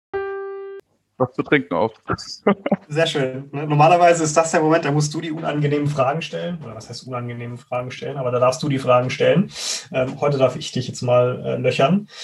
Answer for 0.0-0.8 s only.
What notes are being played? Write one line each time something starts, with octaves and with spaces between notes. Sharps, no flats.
G4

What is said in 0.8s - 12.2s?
was zu trinken auf. Sehr schön. Ne? Normalerweise ist das der Moment, da musst du die unangenehmen Fragen stellen. Oder was heißt unangenehmen Fragen stellen? Aber da darfst du die Fragen stellen. Ähm, heute darf ich dich jetzt mal äh, löchern.